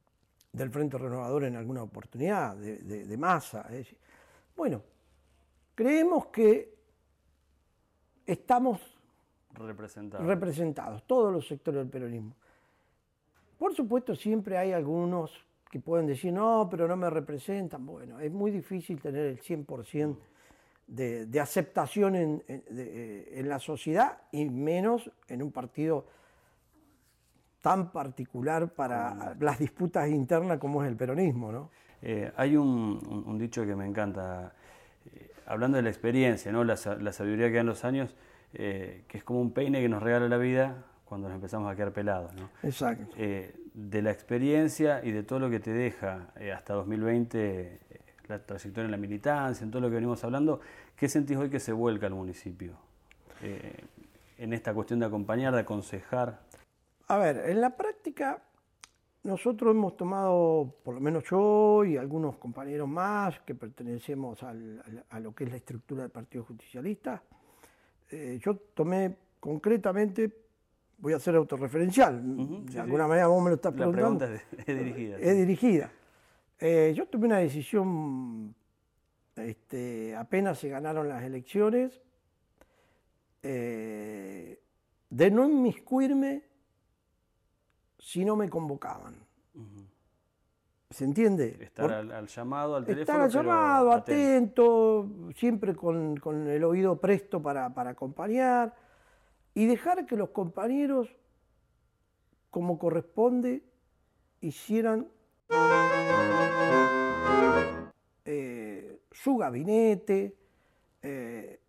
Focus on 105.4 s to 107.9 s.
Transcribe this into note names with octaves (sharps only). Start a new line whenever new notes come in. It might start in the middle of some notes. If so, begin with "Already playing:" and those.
E3 A#4
E3 C5
E3 C#5
G#2 C5
C#5
E3 C5
C#5
E3 C5
C#5
C3 C5
C3
E2
C3 G#4
E2 A#4
C#5
E2